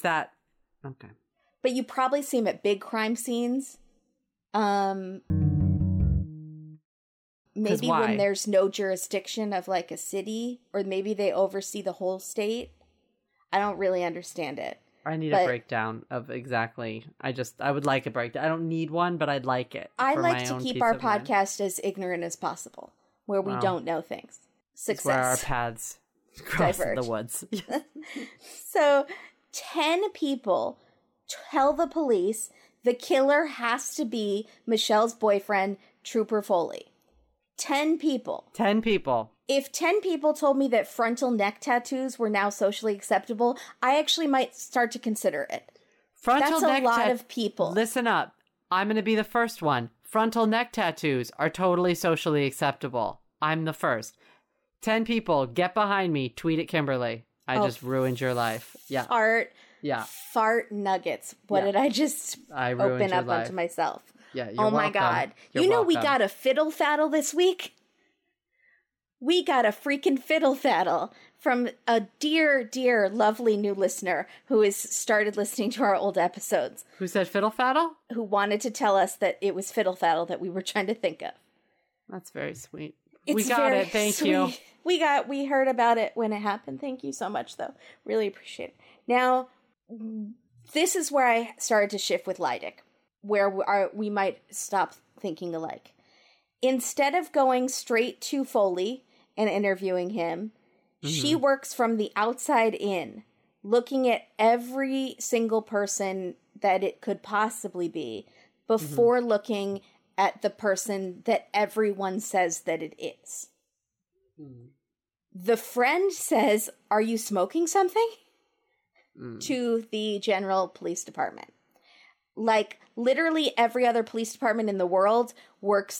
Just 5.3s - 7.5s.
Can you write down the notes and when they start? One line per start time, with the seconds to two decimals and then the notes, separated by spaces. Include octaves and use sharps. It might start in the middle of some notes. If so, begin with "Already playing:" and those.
Already playing: F#2 D#3
5.42 D3
5.60 F#2
5.80 F#2
6.00 C#2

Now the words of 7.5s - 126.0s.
maybe when there's no jurisdiction of like a city, or maybe they oversee the whole state. I don't really understand it. I need But- a breakdown of exactly. I just I would like a breakdown. I don't need one, but I'd like it. I like to keep our of mind. podcast as ignorant as possible, where we Wow. don't know things. It's where our paths cross in the woods. So, 10 people tell the police the killer has to be Michelle's boyfriend, Trooper Foley. 10 people. Ten people. If 10 people told me that frontal neck tattoos were now socially acceptable, I actually might start to consider it. Frontal That's a neck lot tat- of people. Listen up. I'm going to be the first one. Frontal neck tattoos are totally socially acceptable. I'm the first. 10 people, get behind me. Tweet at Kimberly. I Oh, just ruined your life. Yeah. Fart, Yeah. fart nuggets. What Yeah. did I just I open up life. onto myself? Yeah. Oh you're oh my god. You're you know we got a fiddle faddle this week? we got a freaking fiddle faddle from a dear, dear, lovely new listener who has started listening to our old episodes, Who said fiddle faddle? who wanted to tell us that it was fiddle faddle that we were trying to think of. That's very sweet. It's we got it. Thank you. We got we heard about it when it happened. Thank you so much though. Really appreciate it. Now this is where I started to shift with Lydic, where we, are, we might stop thinking alike. Instead of going straight to Foley and interviewing him, she mm-hmm. works from the outside in, looking at every single person that it could possibly be mm-hmm. before looking at the person that everyone says that it is. Hmm. The friend says, Are you smoking something? Hmm. to the general police department. Like, literally every other police department in the world works